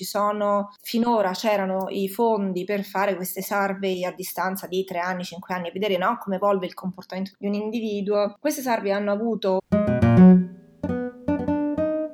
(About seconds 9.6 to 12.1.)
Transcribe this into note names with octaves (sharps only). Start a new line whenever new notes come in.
G#3
B2
A#2
F#3
D4
B3
D4
B3
D4
D#4